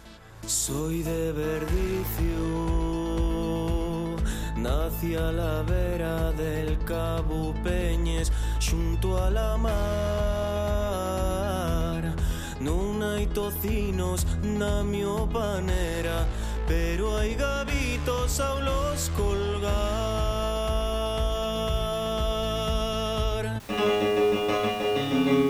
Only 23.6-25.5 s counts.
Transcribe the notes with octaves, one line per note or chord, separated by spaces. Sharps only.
G#2
G#3
G#2
G#2
G#2
G#2
G#2 G#3
G#2
G#2
C#3
F2
C#3